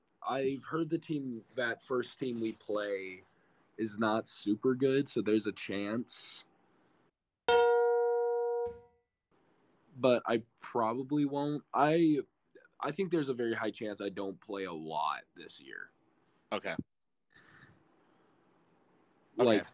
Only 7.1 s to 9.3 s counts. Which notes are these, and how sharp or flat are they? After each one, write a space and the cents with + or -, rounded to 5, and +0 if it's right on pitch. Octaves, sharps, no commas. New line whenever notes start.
A#4 +30 F#5 -25